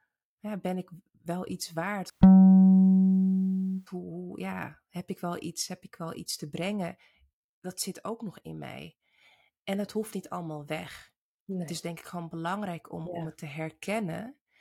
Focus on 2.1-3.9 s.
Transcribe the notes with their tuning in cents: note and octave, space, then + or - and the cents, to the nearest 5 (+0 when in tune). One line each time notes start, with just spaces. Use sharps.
F#3 +40